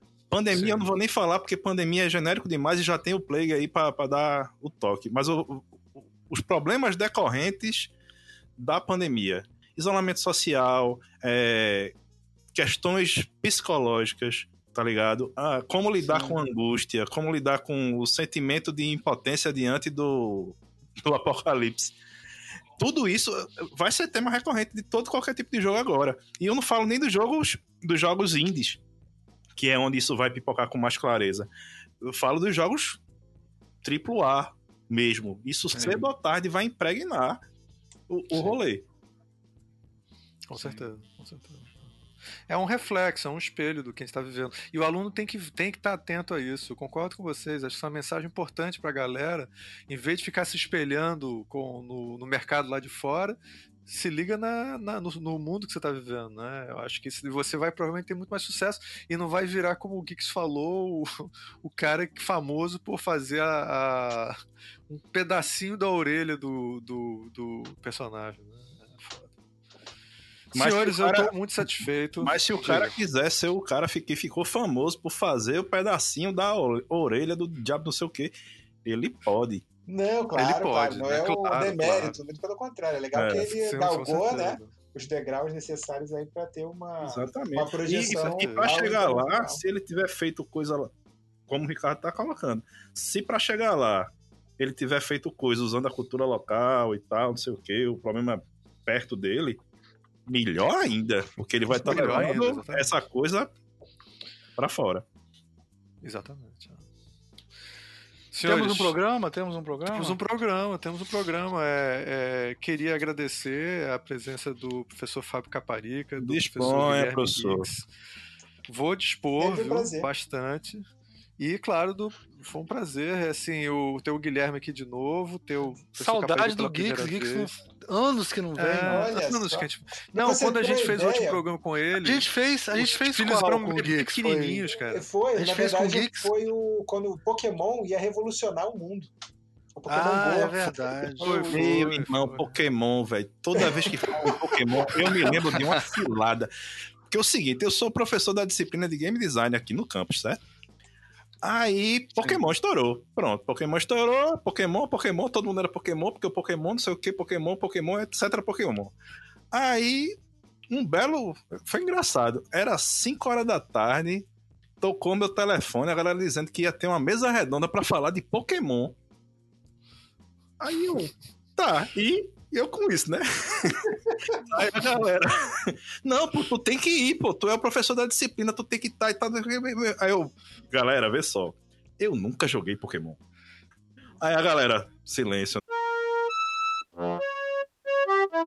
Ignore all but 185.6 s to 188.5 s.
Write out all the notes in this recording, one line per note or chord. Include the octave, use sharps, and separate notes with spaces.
A#4
E6
F2
C#5
C#5
G4
E4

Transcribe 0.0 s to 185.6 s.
Pandemia Sim. eu não vou nem falar, porque pandemia é genérico demais e já tem o Plague aí para dar o toque. Mas o, o, os problemas decorrentes da pandemia isolamento social, é, questões psicológicas, tá ligado? Ah, como lidar Sim. com angústia, como lidar com o sentimento de impotência diante do, do apocalipse. Tudo isso vai ser tema recorrente de todo qualquer tipo de jogo agora. E eu não falo nem dos jogos dos jogos indies, que é onde isso vai pipocar com mais clareza. Eu falo dos jogos AAA mesmo. Isso é. cedo ou tarde vai impregnar o, o rolê. Com certeza, com certeza. É um reflexo, é um espelho do que a gente está vivendo. E o aluno tem que tem que estar tá atento a isso. Eu concordo com vocês. Acho que isso é uma mensagem importante para a galera. Em vez de ficar se espelhando com, no, no mercado lá de fora, se liga na, na no, no, mundo que você está vivendo, né? Eu acho que você vai provavelmente ter muito mais sucesso e não vai virar como o Geeks falou, o, o cara famoso por fazer a, a, um pedacinho da orelha do, do, do personagem, né? Mas Senhores, cara, eu tô muito satisfeito. Mas se o cara quiser ser o cara que ficou famoso por fazer o pedacinho da orelha do diabo não sei o que, ele pode. Não, claro, ele pode, não né? é claro, o demérito, claro. muito pelo contrário. É legal é, que ele galgou, né? Os degraus necessários aí para ter uma, Exatamente. uma projeção. E, e para chegar lá, se ele tiver feito coisa como o Ricardo tá colocando, se para chegar lá ele tiver feito coisa usando a cultura local e tal, não sei o que, o problema é perto dele, melhor ainda, porque ele vai estar tá levando ainda, essa coisa para fora. Exatamente. Senhores, temos um programa? Temos um programa? Temos um programa, temos um programa. É, é, queria agradecer a presença do professor Fábio Caparica, do Disponha, professor. professor. Vou dispor viu, bastante. E, claro, do, foi um prazer, assim, o ter o Guilherme aqui de novo, ter o... Saudade do Geeks, Geeks anos que não vem. É, anos que a gente... Não, quando a gente fez ideia. o último programa com ele... A gente fez, a gente fez filhos eram com Geeks, pequenininhos, foi, cara. Foi, a gente na fez verdade, com Geeks. foi o, quando o Pokémon ia revolucionar o mundo. O Pokémon ah, Go. é verdade. Foi, foi, Meu irmão, foi. Pokémon, velho. Toda vez que falo Pokémon, eu me lembro de uma cilada. Porque é o seguinte, eu sou professor da disciplina de Game Design aqui no campus, certo? Aí Pokémon Sim. estourou. Pronto, Pokémon estourou, Pokémon, Pokémon, todo mundo era Pokémon, porque o Pokémon, não sei o que, Pokémon, Pokémon, etc. Pokémon. Aí, um belo. Foi engraçado. Era 5 horas da tarde, tocou meu telefone, a galera dizendo que ia ter uma mesa redonda para falar de Pokémon. Aí eu. Tá, e eu com isso, né? Aí a galera. Não, pô, tu tem que ir, pô. Tu é o professor da disciplina, tu tem que estar tá, e tal. Aí eu, galera, vê só. Eu nunca joguei Pokémon. Aí a galera, silêncio,